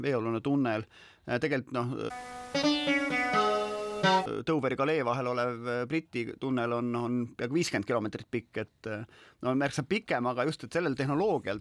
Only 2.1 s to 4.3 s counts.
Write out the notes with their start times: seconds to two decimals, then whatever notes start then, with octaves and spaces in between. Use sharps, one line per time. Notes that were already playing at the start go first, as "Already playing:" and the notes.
Already playing: B3
2.54 C#4
2.63 D4
2.87 C#4
3.10 B3
3.33 G#3
4.03 F#3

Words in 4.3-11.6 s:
Doveri Galee vahel olev äh, Briti tunnel on, on peaaegu viiskümmend kilomeetrit pikk, et äh, no märksa pikem, aga just, et sellel tehnoloogial